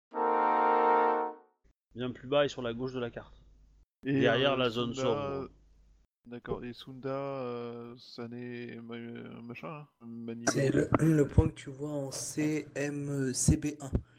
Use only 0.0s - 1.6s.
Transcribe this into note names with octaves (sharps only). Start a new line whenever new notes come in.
A#3 C4 D#4 F#4 A4 A#4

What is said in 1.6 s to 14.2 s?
Bien plus bas et sur la gauche de la carte. Et, Derrière euh, la zone Sunda- sombre. D'accord, et Sunda, euh, ça n'est ma- machin, hein, C'est le, le point que tu vois en CMCB1.